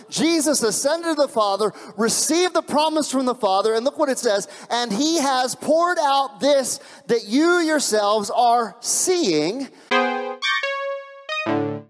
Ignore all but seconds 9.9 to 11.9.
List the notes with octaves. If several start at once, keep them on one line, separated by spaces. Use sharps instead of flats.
B3 G#4 C5 G5
C#6 D6 G6 A6 A#6 C#7
C#5
D#5 D#6
A2 D3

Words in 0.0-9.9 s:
Jesus ascended to the Father, received the promise from the Father, and look what it says, and he has poured out this that you yourselves are seeing